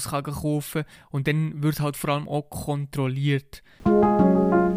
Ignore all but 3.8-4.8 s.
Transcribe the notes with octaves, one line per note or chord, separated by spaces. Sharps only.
G#3 F4
G#3 G#4
F#3 C#4
G#4
F4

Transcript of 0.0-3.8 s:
kaufen kann. Und dann wird halt vor allem auch kontrolliert